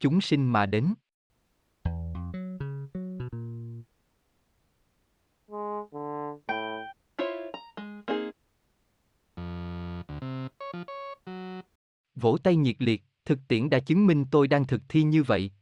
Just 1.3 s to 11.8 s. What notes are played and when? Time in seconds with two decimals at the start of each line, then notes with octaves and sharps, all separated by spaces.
1.85 E2
2.15 F2
2.34 F#3
2.60 C#3
2.95 F#3
3.20 B2
3.33 A#2
5.51 G#3
5.94 D3
6.49 A2 G5
7.19 E4 F4 C5 C#5 E5
7.54 A#5
7.77 G#3
8.08 A#3 C4 D#4 G#4
9.37 F2
10.09 D2
10.22 C3
10.61 C#5
10.73 F3
10.88 C#5
11.27 F#3